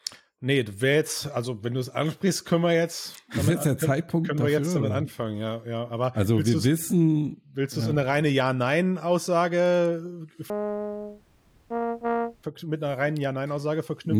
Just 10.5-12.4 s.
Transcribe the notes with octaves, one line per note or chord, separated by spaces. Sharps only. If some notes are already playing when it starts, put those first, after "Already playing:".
Already playing: G#3
A#3
A#3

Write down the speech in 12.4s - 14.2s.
mit einer reinen Ja-Nein-Aussage verknüpfen?